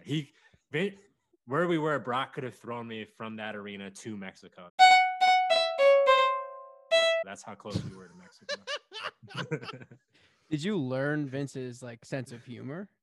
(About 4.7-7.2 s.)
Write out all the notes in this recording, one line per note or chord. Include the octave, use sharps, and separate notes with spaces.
F#5
F#5
E5
C#5
C5
E5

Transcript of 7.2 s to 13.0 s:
That's how close we were to Mexico. Did you learn Vince's like sense of humor?